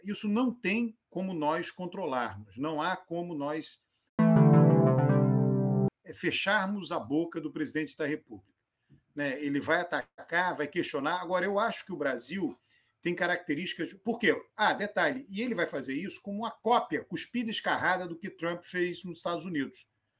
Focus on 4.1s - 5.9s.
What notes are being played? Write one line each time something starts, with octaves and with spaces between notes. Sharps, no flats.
E3 A3
D3 G3
C3 E3
D3
C3
D3
D3 G3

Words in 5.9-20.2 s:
fecharmos a boca do presidente da República. Né? Ele vai atacar, vai questionar. Agora, eu acho que o Brasil tem características. Por quê? Ah, detalhe, e ele vai fazer isso como uma cópia cuspida escarrada do que Trump fez nos Estados Unidos.